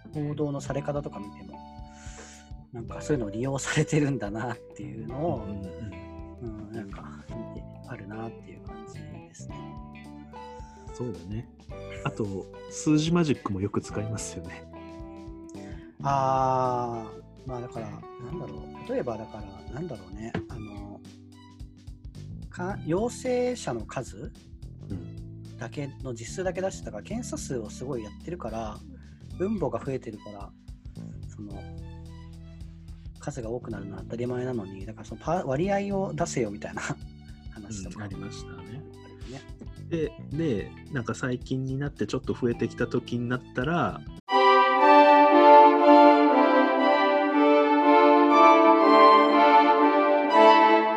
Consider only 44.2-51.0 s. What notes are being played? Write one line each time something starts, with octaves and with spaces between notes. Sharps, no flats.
C4 G4 B5
D4 G4 A5
D4 F4 A4
D4 F4 A4 F5
C4 E4 G4
D4 G4 B5
D4 A4
D4 F4 A4
A3 E4 A4 D6
A3 D4 G4 C6
D4 F4 A4
D4 G4
A3 E4 A4 B5